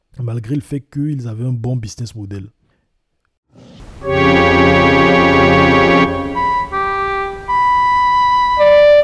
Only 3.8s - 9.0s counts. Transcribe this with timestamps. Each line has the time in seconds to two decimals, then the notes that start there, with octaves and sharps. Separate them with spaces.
4.04 F2 C#3 G4 C#5
6.36 B5
6.72 G4
7.49 B5
8.59 D5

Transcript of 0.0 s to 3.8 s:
Malgré le fait qu'ils avaient un bon business model.